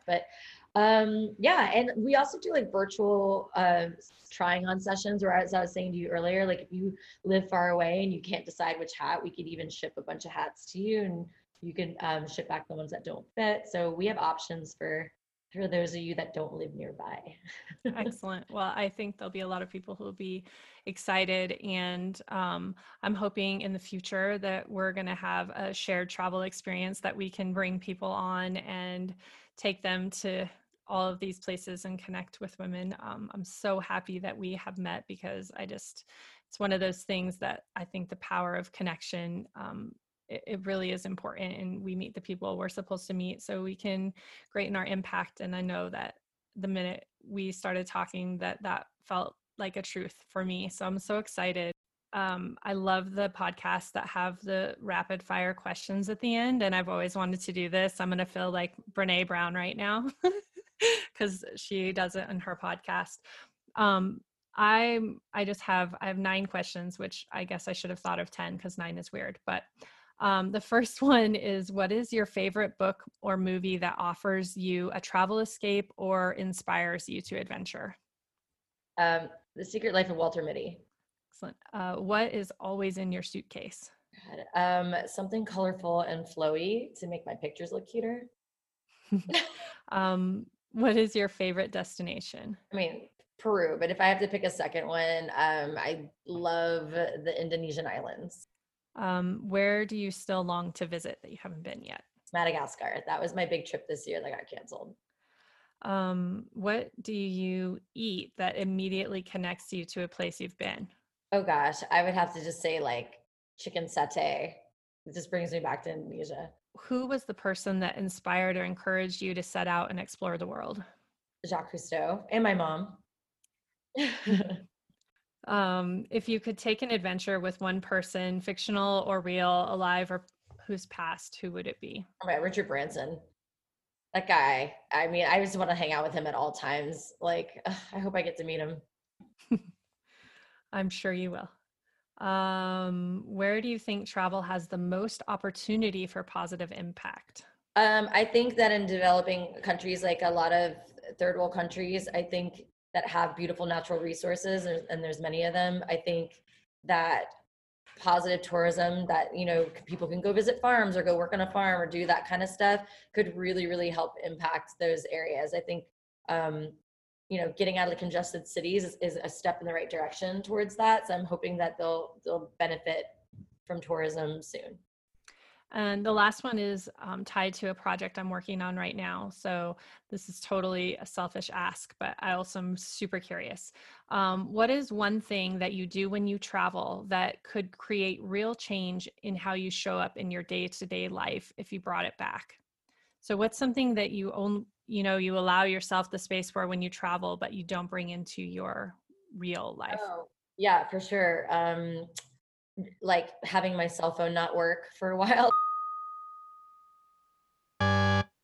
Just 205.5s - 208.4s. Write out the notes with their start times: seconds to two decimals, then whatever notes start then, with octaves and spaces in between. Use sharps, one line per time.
205.51 D#6
207.80 G2 D5 G#5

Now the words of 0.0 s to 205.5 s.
But um, yeah, and we also do like virtual uh, trying on sessions. Or as I was saying to you earlier, like if you live far away and you can't decide which hat, we could even ship a bunch of hats to you, and you can um, ship back the ones that don't fit. So we have options for for those of you that don't live nearby. Excellent. Well, I think there'll be a lot of people who will be excited. And um, I'm hoping in the future that we're going to have a shared travel experience that we can bring people on and take them to all of these places and connect with women. Um, I'm so happy that we have met because I just, it's one of those things that I think the power of connection um, it, it really is important and we meet the people we're supposed to meet so we can greaten our impact and i know that the minute we started talking that that felt like a truth for me so i'm so excited um, I love the podcasts that have the rapid fire questions at the end, and I've always wanted to do this. I'm going to feel like Brene Brown right now because she does it in her podcast. Um, I I just have I have nine questions, which I guess I should have thought of ten because nine is weird. But um, the first one is What is your favorite book or movie that offers you a travel escape or inspires you to adventure? Um, the Secret Life of Walter Mitty. Excellent. Uh, what is always in your suitcase? Um, something colorful and flowy to make my pictures look cuter. um, what is your favorite destination? I mean, Peru, but if I have to pick a second one, um, I love the Indonesian islands. Um, where do you still long to visit that you haven't been yet? Madagascar. That was my big trip this year that got canceled. Um, what do you eat that immediately connects you to a place you've been? Oh gosh, I would have to just say like chicken satay. It just brings me back to Indonesia. Who was the person that inspired or encouraged you to set out and explore the world? Jacques Cousteau and my mom. Um, if you could take an adventure with one person, fictional or real, alive or who's passed, who would it be? Oh my, Richard Branson. That guy. I mean, I just want to hang out with him at all times. Like, ugh, I hope I get to meet him. I'm sure you will. Um, where do you think travel has the most opportunity for positive impact? Um, I think that in developing countries, like a lot of third world countries, I think that have beautiful natural resources and there's many of them i think that positive tourism that you know people can go visit farms or go work on a farm or do that kind of stuff could really really help impact those areas. I think um, you know getting out of the congested cities is, is, a step in the right direction towards that so i'm hoping that they'll they'll benefit from tourism soon and the last one is um, tied to a project I'm working on right now. So this is totally a selfish ask, but I also am super curious. Um, what is one thing that you do when you travel that could create real change in how you show up in your day to day life if you brought it back? So what's something that you own, you know, you allow yourself the space for when you travel, but you don't bring into your real life? Oh, yeah, for sure. Um, like having my cell phone not work for a while.